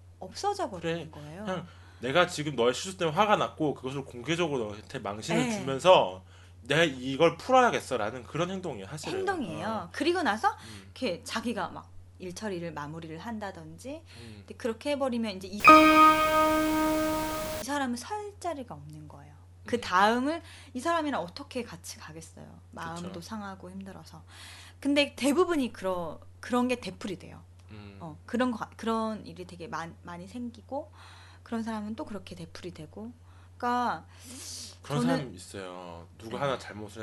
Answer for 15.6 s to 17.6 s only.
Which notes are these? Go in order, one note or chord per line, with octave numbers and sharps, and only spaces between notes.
D#4 D#6 D7 D#7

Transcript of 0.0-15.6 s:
없어져 버리는 그래. 거예요. 내가 지금 너의 실수 때문에 화가 났고 그것을 공개적으로 너한테 망신을 네. 주면서 내가 이걸 풀어야겠어라는 그런 행동이에요 사실은. 행동이에요. 어. 그리고 나서 음, 이렇게 자기가 막 일처리를 마무리를 한다든지 음. 그렇게 해버리면 이제 이